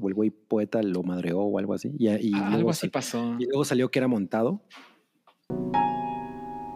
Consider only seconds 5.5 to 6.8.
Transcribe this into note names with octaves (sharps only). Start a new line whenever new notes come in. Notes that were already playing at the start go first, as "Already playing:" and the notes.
Already playing: C3 D#3 F#3 B3
G#5 A#5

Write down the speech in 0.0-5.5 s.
O el güey poeta lo madreó o algo así. Y, y Ah, luego algo así pasó. Y luego salió que era montado.